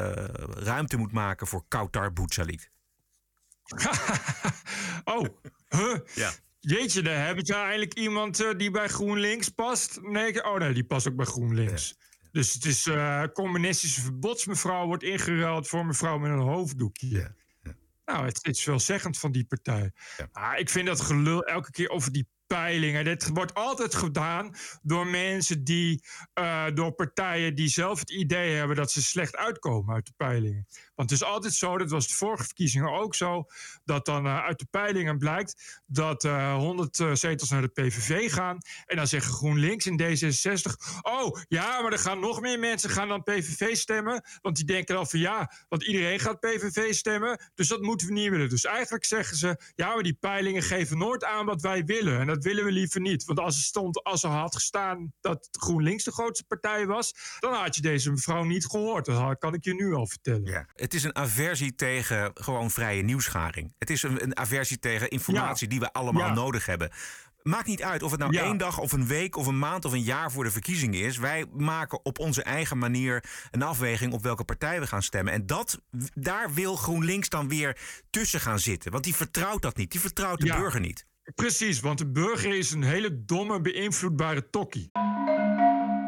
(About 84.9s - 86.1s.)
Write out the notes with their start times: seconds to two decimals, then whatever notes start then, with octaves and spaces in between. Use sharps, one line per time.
84.96 G#3 B5
85.17 C#4
85.27 D#5
85.38 G#3
85.58 C#4 F5
85.80 G#3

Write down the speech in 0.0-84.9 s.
ruimte moet maken voor Kautar Boutsalit. oh, huh? Ja. Jeetje, daar heb je eigenlijk iemand die bij GroenLinks past. Nee, oh nee, die past ook bij GroenLinks. Dus het is eh communistische verbodsmevrouw wordt ingeruild voor mevrouw met een hoofddoekje. Nou, het is veelzeggend van die partij. Maar ik vind dat gelul elke keer over die peilingen. Dit wordt altijd gedaan door mensen die, eh, door partijen die zelf het idee hebben dat ze slecht uitkomen uit de peilingen. Want het is altijd zo, dat was de vorige verkiezingen ook zo, dat dan eh, uit de peilingen blijkt dat eh 100 eh, zetels naar de PVV gaan. En dan zeggen GroenLinks en D66, oh ja, maar er gaan nog meer mensen gaan dan PVV stemmen. Want die denken dan van ja, want iedereen gaat PVV stemmen, dus dat moeten we niet willen. Dus eigenlijk zeggen ze, ja, maar die peilingen geven nooit aan wat wij willen. En dat willen we liever niet. Want als er, stond, als er had gestaan dat GroenLinks de grootste partij was, dan had je deze mevrouw niet gehoord. Dat kan ik je nu al vertellen. Het is een aversie tegen gewoon vrije nieuwsgaring. Het is een, een aversie tegen informatie die we allemaal Ja. nodig hebben. Maakt niet uit of het nou Ja. één dag of een week of een maand of een jaar voor de verkiezingen is. Wij maken op onze eigen manier een afweging op welke partij we gaan stemmen. En dat, daar wil GroenLinks dan weer tussen gaan zitten. Want die vertrouwt dat niet. Die vertrouwt de Ja. burger niet. Precies, want de burger is een hele domme, beïnvloedbare tokkie.